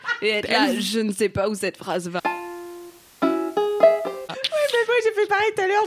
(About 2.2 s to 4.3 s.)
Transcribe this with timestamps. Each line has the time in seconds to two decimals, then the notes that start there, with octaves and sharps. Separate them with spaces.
2.25 F4 A5
3.22 C#4 E4 F#4
3.57 G#4
3.80 G#4 E5
4.05 G4 C5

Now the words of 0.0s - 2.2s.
et être là, je ne sais pas où cette phrase va.